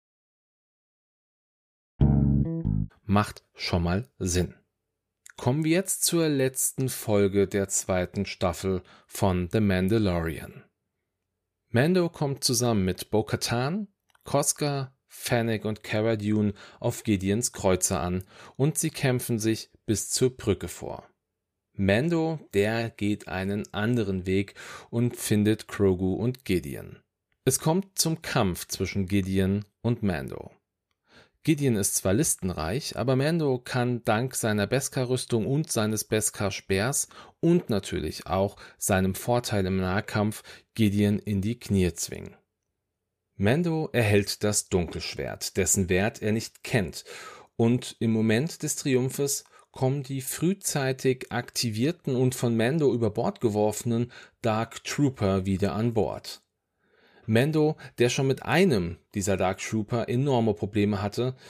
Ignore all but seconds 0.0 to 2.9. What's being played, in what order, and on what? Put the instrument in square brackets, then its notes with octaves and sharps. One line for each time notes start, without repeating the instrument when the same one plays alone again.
[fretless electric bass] C#2 A#2 D#3
E3
G#1